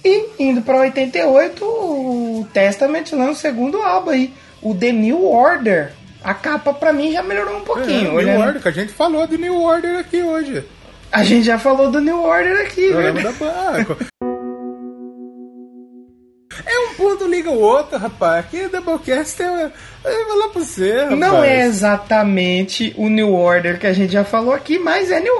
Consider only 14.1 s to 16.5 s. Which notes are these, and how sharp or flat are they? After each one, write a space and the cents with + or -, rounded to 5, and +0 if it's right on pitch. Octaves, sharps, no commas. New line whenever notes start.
B3 +0 F#4 +0